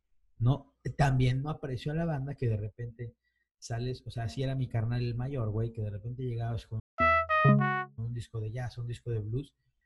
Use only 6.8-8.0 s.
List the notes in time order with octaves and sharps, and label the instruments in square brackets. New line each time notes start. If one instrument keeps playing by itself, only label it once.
[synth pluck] E2 [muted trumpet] E5
[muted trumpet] D#5
[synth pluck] C#3 G#3
[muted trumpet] F#4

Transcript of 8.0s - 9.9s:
un disco de jazz, un disco de blues,